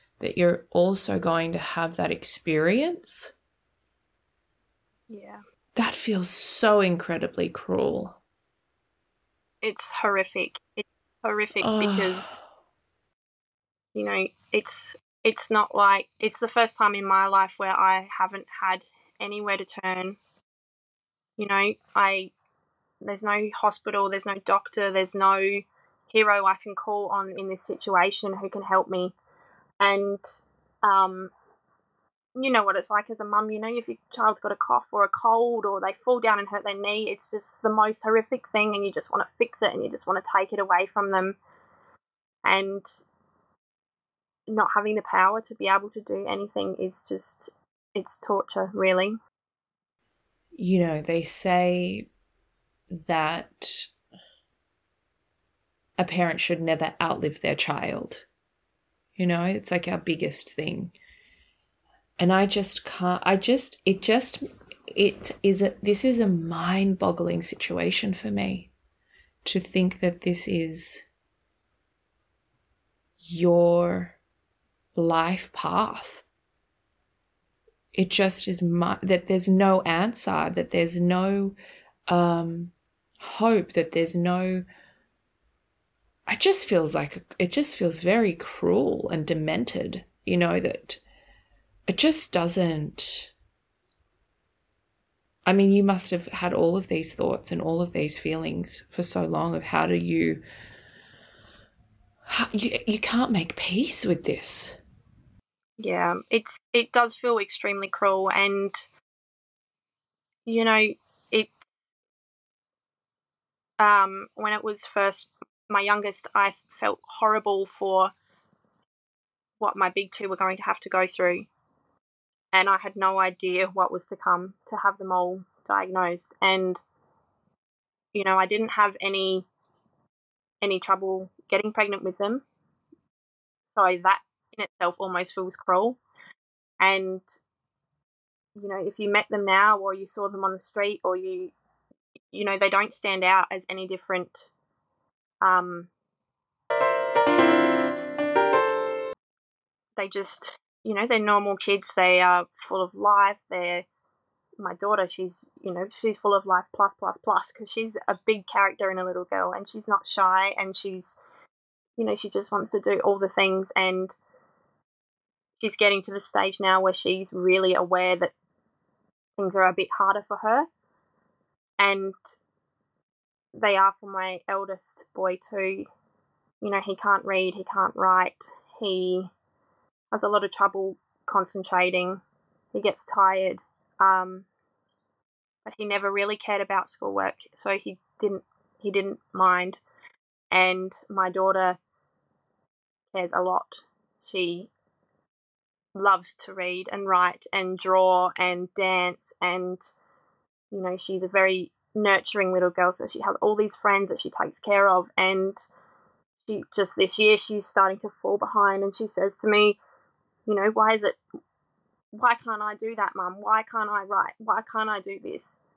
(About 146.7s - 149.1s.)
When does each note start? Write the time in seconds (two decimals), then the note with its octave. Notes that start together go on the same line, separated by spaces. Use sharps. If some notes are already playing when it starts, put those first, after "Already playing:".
Already playing: A#4 C5 D5 E5
146.81 C5 E5
147.15 A#4 D5
147.27 D4 F4
147.38 C4 E4
147.49 D4
148.18 D4
148.36 G4 A#4
148.53 A4 C5